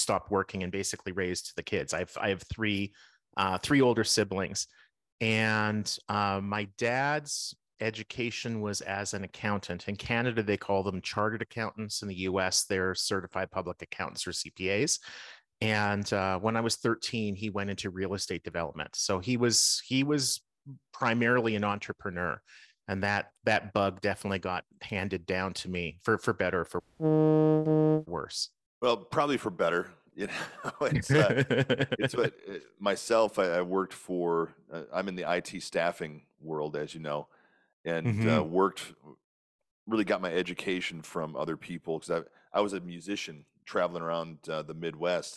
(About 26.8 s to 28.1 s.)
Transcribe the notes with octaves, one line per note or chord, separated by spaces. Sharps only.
D#3
D#3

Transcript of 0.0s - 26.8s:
stopped working and basically raised the kids. I have I have three uh, three older siblings, and uh, my dad's education was as an accountant. In Canada, they call them chartered accountants. In the U.S., they're certified public accountants or CPAs. And uh, when I was 13, he went into real estate development. So he was he was primarily an entrepreneur, and that that bug definitely got handed down to me for for better or for